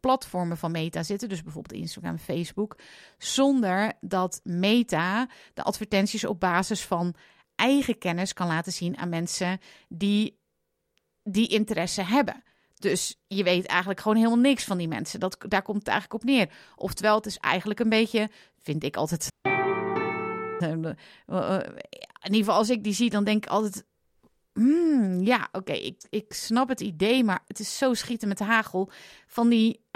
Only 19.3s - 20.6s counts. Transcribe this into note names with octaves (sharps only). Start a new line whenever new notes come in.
A2 F#3 A3 G4
A4